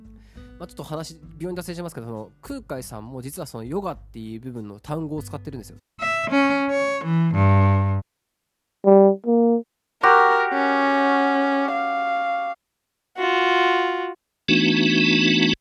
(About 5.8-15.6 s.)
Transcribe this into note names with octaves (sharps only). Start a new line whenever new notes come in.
E5
C#4
C#5
E3
G2
G3
A#3
F#4 G4 A#4
C#4
F5
F4 F#4
E3 A3 B3 D4 D#4 F#4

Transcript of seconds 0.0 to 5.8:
まあ、ちょっと話、病院脱線しますけど、その空海さんも実はそのヨガっていう部分の単語を使ってるんですよ。